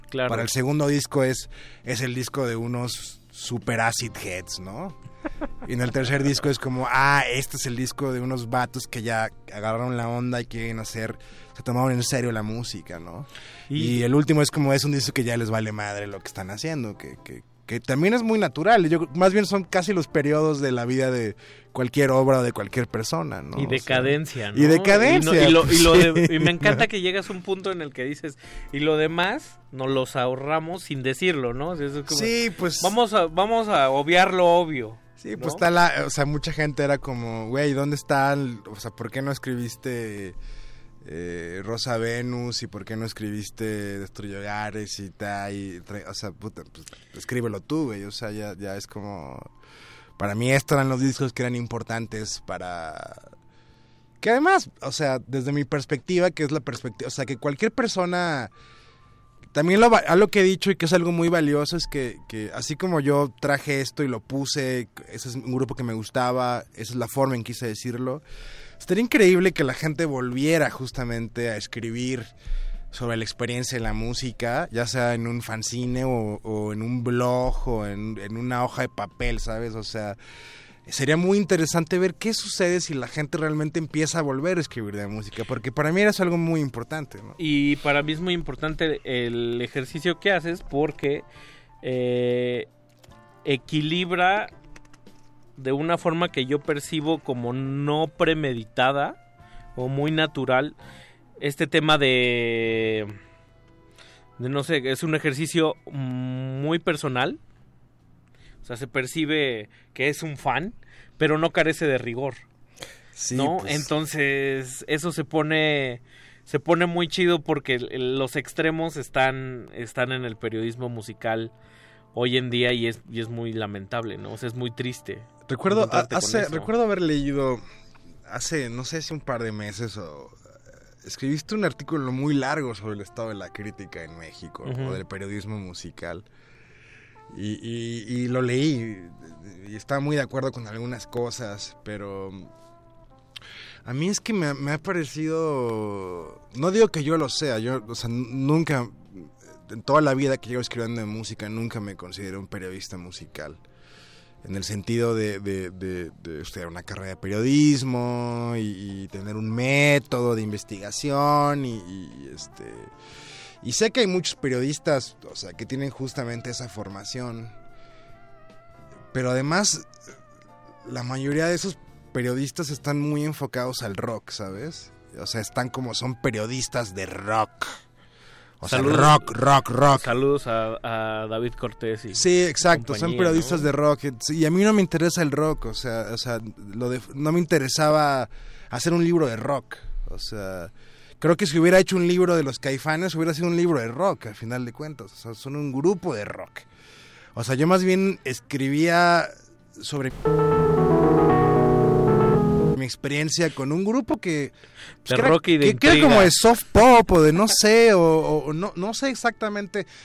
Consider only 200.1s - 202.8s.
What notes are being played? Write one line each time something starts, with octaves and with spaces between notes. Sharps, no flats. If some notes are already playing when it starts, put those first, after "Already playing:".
D#3 A4
A4
E2 A4
G#4
E2 F#4
E4
D#3 F#4
G#4
B2 F#4
G#4
B2
C#2 A4
C#2 A4
A4
E2 G#4
D#3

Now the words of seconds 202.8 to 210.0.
mi experiencia con un grupo que... pues, De que era- rock y de que- que era intriga. como de soft pop o de no sé, o, o- no, no sé exactamente.